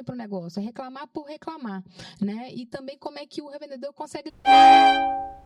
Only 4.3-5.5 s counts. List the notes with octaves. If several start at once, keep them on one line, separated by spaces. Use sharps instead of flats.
C#4 E4 G#4 G5